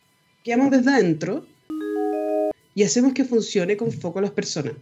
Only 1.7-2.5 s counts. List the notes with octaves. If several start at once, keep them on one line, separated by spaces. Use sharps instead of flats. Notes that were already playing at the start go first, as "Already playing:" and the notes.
Already playing: D#4
G#4
F#5
D#5
D#5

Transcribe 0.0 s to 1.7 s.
quedamos desde adentro